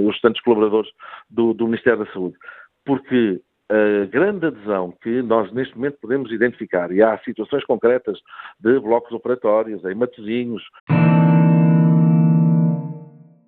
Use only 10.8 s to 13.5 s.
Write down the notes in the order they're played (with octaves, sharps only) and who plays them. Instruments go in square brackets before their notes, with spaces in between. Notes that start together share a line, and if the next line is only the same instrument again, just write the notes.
[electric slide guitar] D3 E3 A#3 C4 D4 D#4